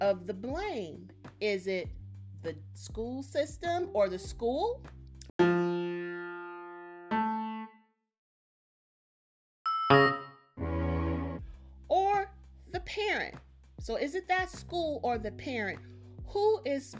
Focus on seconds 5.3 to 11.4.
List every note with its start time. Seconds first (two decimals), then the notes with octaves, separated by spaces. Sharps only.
5.39 F3
7.11 A3
9.66 E6
9.90 C#3 D#6 E6 A#6
10.59 E2 C#4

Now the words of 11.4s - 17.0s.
or the parent? So, is it that school or the parent? Who is